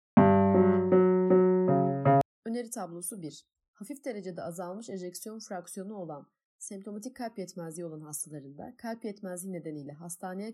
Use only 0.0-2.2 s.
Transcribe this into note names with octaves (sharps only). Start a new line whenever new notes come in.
G2
F#3
F#3
F#3
C#3
C#3